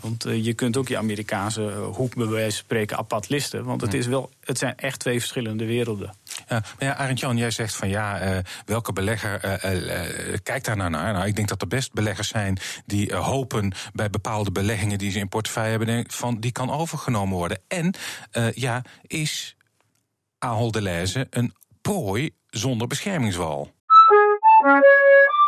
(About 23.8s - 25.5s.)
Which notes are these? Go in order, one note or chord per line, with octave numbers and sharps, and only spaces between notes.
E6
G#4
A5
C#4
C#5
D6